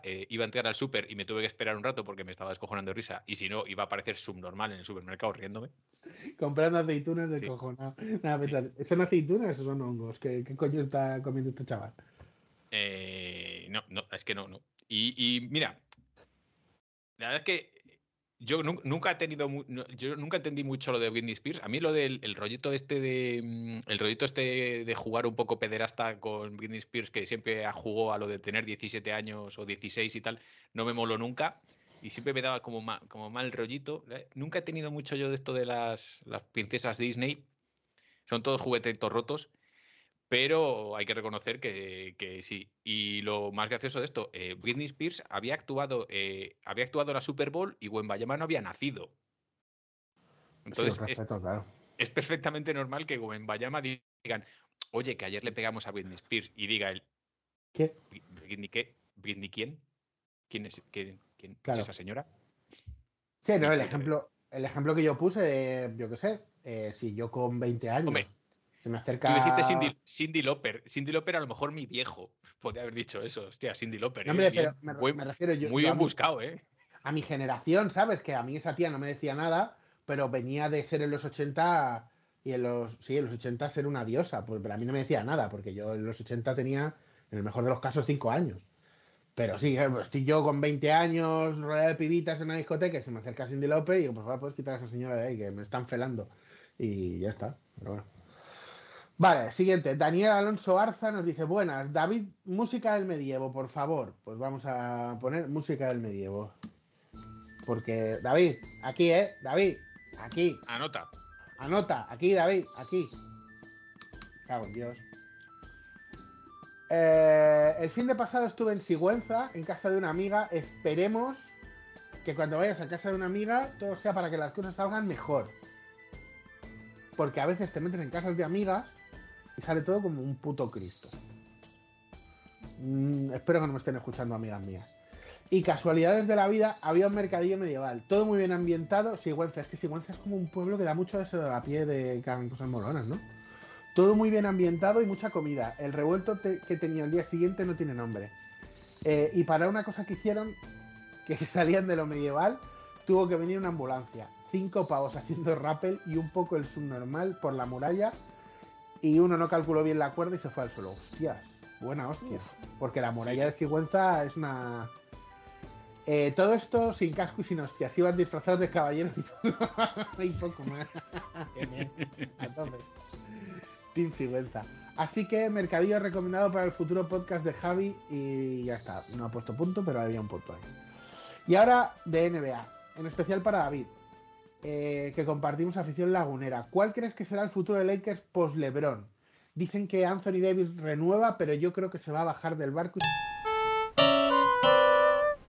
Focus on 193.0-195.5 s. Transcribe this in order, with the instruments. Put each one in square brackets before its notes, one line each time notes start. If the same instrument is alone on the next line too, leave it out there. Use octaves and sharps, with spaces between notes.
[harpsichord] G#5 A5
[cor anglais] A4
[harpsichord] C#4 D5 A#5 [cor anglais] E5
[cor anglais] B4 [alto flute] C6
[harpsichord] C4 [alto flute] D5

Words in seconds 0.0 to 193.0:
Eh, iba a entrar al súper y me tuve que esperar un rato porque me estaba descojonando de risa. Y si no, iba a parecer subnormal en el supermercado riéndome. Comprando aceitunas de Sí. cojonado. Nada, Sí. ¿Son aceitunas o son hongos? ¿Qué, qué coño está comiendo este chaval? Eh, no, no, es que no, no. Y, y mira, la verdad es que yo nu- nunca he tenido, yo nunca entendí mucho lo de Britney Spears. A mí lo del el rollito este de, mm, el rollito este de jugar un poco pederasta con Britney Spears, que siempre jugó a lo de tener 17 años o 16 y tal, no me moló nunca. Y siempre me daba como, ma- como mal rollito. Eh, Nunca he tenido mucho yo de esto de las princesas Disney. Son todos juguetitos rotos. Pero hay que reconocer que, que sí. Y lo más gracioso de esto, eh, Britney Spears había actuado, eh, había actuado en la Super Bowl y Wembayama no había nacido. Entonces Sí, es, respeto, claro. es perfectamente normal que Wembayama digan, oye, que ayer le pegamos a Britney Spears y diga él, ¿Qué? ¿Britney qué? ¿Britney quién? ¿Quién es, quién, quién es esa señora? Sí, no, el ejemplo, el ejemplo que yo puse, yo qué sé, eh, si yo con 20 años Hombre, se me Tú dijiste Cindy, Cindy Lauper. Cindy Lauper a lo mejor mi viejo. Podría haber dicho eso. Hostia, Cindy Lauper. No, ¿eh? hombre, Bien, pero me, buen- me refiero yo. muy yo bien buscado, ¿eh? A mi generación, ¿sabes? Que a mí esa tía no me decía nada, pero venía de ser en los 80 y en los. Sí, en los 80 ser una diosa. Pues pero a mí no me decía nada, porque yo en los 80 tenía, en el mejor de los casos, 5 años. Pero sí, eh, pues estoy yo con 20 años, rodeado de pibitas en una discoteca y se me acerca Cindy Lauper y digo, por favor, puedes quitar a esa señora de ahí, que me están felando. Y ya está. Pero bueno. Vale, siguiente. Daniel Alonso Arza nos dice, buenas, David, música del medievo, por favor. Pues vamos a poner música del medievo. Porque, David, aquí, ¿eh? David, aquí. Anota. Anota, aquí, David, aquí. Cago en Dios. Eh, el fin de pasado estuve en Sigüenza, en casa de una amiga. Esperemos que cuando vayas a casa de una amiga todo sea para que las cosas salgan mejor. Porque a veces te metes en casas de amigas y sale todo como un puto Cristo. Mm, espero que no me estén escuchando amigas mías. Y casualidades de la vida, había un mercadillo medieval, todo muy bien ambientado. Sigüenza, es que Sigüenza es como un pueblo que da mucho eso a pie de cosas molonas, ¿no? Todo muy bien ambientado y mucha comida. El revuelto que tenía el día siguiente no tiene nombre. Eh, y para una cosa que hicieron, que salían de lo medieval, tuvo que venir una ambulancia. Cinco pavos haciendo rappel y un poco el subnormal por la muralla. Y uno no calculó bien la cuerda y se fue al suelo. Hostias, buena hostia. Porque la muralla de Sigüenza es una. Eh, todo esto sin casco y sin hostias. Iban disfrazados de caballeros y, todo. y poco más. Tope. Team Sigüenza. Así que Mercadillo recomendado para el futuro podcast de Javi y ya está. No ha puesto punto, pero había un punto ahí. Y ahora de NBA, en especial para David, eh, que compartimos afición lagunera. ¿Cuál crees que será el futuro de Lakers post-LeBron? Dicen que Anthony Davis renueva, pero yo creo que se va a bajar del barco